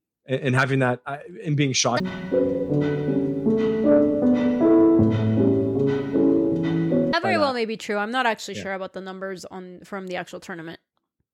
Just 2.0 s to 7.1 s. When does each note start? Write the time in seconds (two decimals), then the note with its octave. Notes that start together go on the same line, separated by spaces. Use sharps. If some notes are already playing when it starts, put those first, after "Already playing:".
Already playing: F#3
2.31 C#4 F#4 B4
2.69 D3
3.08 G3 C#4
3.46 A3
3.84 D4 A4 D5
4.22 B3
4.61 E4 A4
4.99 A2
5.37 G3 C#4
5.75 C#3
6.13 G3 C#4 E4 A4
6.52 E3
6.90 B3 F#4 C#5